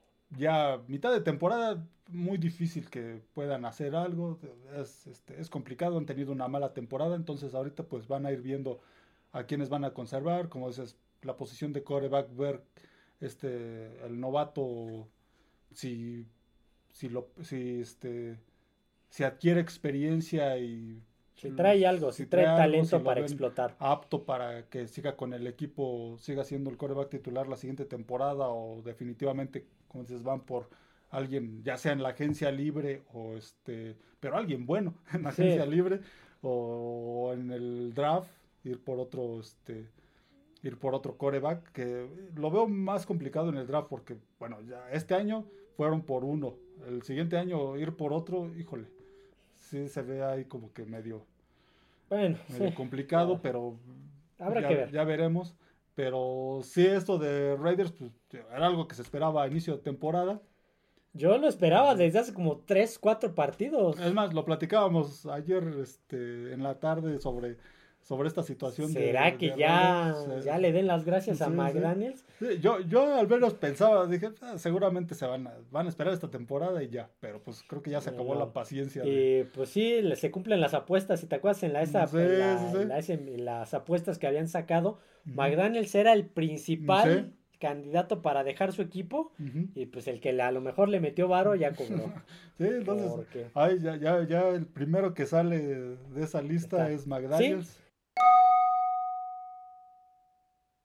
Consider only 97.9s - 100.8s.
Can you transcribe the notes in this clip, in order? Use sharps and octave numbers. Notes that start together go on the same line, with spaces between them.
F#5 D#6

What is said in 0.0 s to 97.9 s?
ya mitad de temporada muy difícil que puedan hacer algo. Es, este, es complicado, han tenido una mala temporada, entonces ahorita pues van a ir viendo a quienes van a conservar, como dices, la posición de coreback, ver este, el novato, si, si, lo, si este, si adquiere experiencia y... Si trae algo, si, trae, talento para explotar. Apto para que siga con el equipo, siga siendo el coreback titular la siguiente temporada o definitivamente, como dices, van por alguien, ya sea en la agencia libre o este, pero alguien bueno en la agencia libre o en el draft, ir por otro, este, ir por otro coreback, que lo veo más complicado en el draft porque, bueno, ya este año fueron por uno, el siguiente año ir por otro, híjole, sí se ve ahí como que medio, bueno, complicado, pero Habrá ya, que ver. ya veremos. Pero sí, esto de Raiders pues, era algo que se esperaba a inicio de temporada. Yo lo esperaba desde hace como 3, 4 partidos. Es más, lo platicábamos ayer este, en la tarde sobre sobre esta situación. ¿Será que ya, ya le den las gracias a McDaniels? yo, yo al menos pensaba, dije, ah, seguramente se van a, van a esperar esta temporada y ya, pero pues creo que ya se acabó la paciencia. Y pues sí, se cumplen las apuestas, si te acuerdas en la esa, las apuestas que habían sacado, McDaniels era el principal candidato para dejar su equipo y pues el que a lo mejor le metió varo ya cobró. sí, entonces, ya, ya, ya el primero que sale de esa lista es McDaniels.